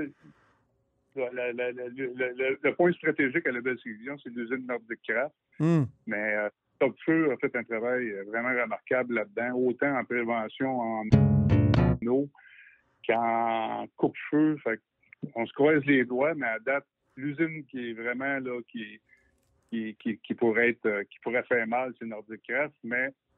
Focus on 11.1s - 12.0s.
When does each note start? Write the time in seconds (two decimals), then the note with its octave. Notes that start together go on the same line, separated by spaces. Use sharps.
11.12 D2 G2 C#3 G#3
11.50 D2 G2 A#2 D4
11.76 C#2 B2 F3